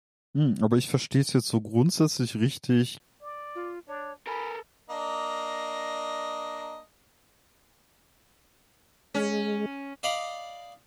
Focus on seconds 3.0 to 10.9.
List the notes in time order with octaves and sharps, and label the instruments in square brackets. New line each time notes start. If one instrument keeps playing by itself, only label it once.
[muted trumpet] D5
[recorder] F4
[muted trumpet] D4 [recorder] C#5
[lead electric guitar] A4 A#4 [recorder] G#5 [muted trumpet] B5
[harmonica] A#3 D4 D#5
[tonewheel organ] G#3 [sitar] C#4
[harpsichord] D5 D#5 F5 B5